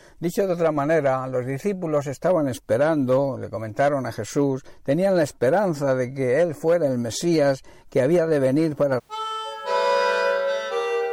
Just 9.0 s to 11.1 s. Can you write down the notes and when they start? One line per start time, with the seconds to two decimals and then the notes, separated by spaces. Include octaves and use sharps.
9.11 A4
9.46 C#5
9.66 G3 A3 B4
10.47 A3
10.71 G4 A#4